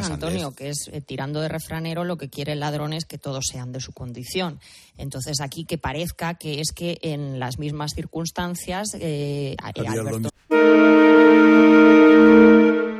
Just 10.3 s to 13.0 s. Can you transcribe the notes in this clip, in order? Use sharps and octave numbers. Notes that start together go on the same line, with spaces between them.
A3 D#4 A#4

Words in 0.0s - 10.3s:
Antonio, que es eh, tirando de refranero, lo que quiere el ladrón es que todos sean de su condición. Entonces aquí que parezca que es que en las mismas circunstancias eh, Alberto.